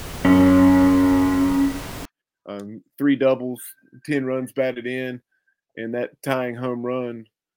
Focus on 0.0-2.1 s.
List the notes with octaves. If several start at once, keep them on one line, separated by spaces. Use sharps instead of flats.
F#2 C#4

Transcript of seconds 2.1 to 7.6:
um, three doubles, ten runs batted in, and that tying home run